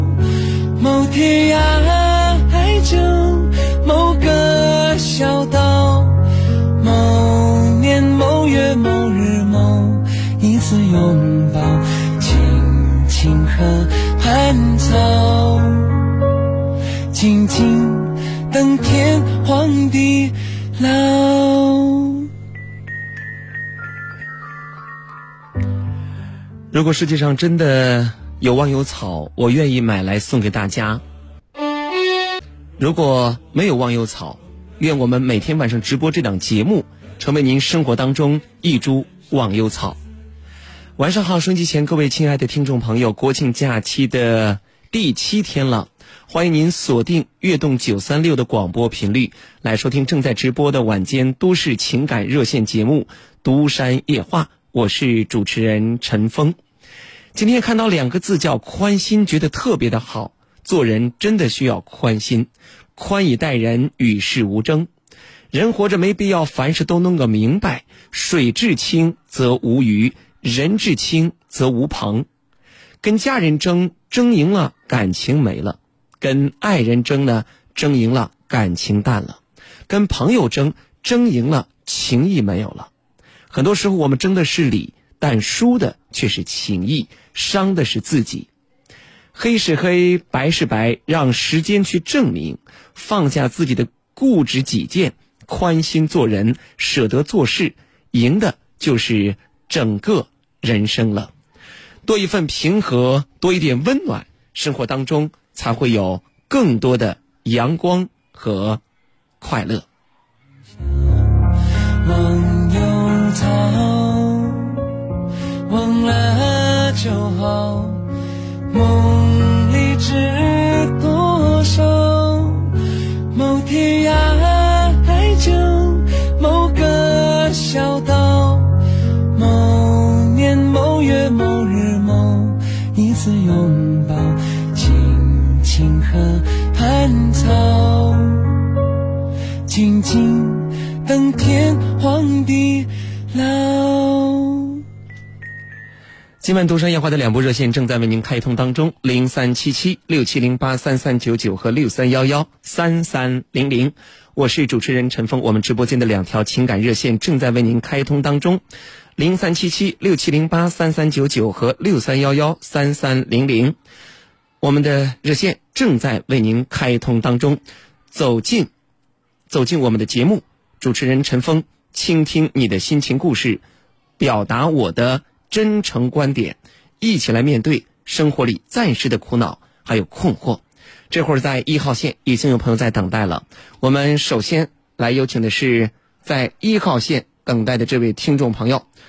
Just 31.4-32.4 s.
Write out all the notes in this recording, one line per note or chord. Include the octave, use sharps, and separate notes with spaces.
D4
F#4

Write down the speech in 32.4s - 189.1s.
如果没有忘忧草，愿我们每天晚上直播这档节目，成为您生活当中一株忘忧草。晚上好，收音机前各位亲爱的听众朋友，国庆假期的第七天了，欢迎您锁定悦动九三六的广播频率，来收听正在直播的晚间都市情感热线节目《独山夜话》，我是主持人陈峰。今天看到两个字叫宽心，觉得特别的好。做人真的需要宽心，宽以待人，与世无争。人活着没必要凡事都弄个明白。水至清则无鱼，人至清则无朋。跟家人争，争赢了感情没了；跟爱人争呢，争赢了感情淡了；跟朋友争，争赢了情谊没有了。很多时候我们争的是理，但输的却是情谊，伤的是自己。黑是黑，白是白，让时间去证明。放下自己的固执己见，宽心做人，舍得做事，赢的就是整个人生了。多一份平和，多一点温暖，生活当中才会有更多的阳光和快乐。忘忧草，忘了就好。梦里知多少？某天涯海角，某个小岛，某年某月某日某一次拥抱，青青河畔草，静静等天荒地老。今晚独山夜话的两部热线正在为您开通当中，零三七七六七零八三三九九和六三幺幺三三零零，我是主持人陈峰。我们直播间的两条情感热线正在为您开通当中，零三七七六七零八三三九九和六三幺幺三三零零，我们的热线正在为您开通当中。走进，走进我们的节目，主持人陈峰，倾听你的心情故事，表达我的。真诚观点，一起来面对生活里暂时的苦恼还有困惑。这会儿在一号线已经有朋友在等待了。我们首先来有请的是在一号线等待的这位听众朋友。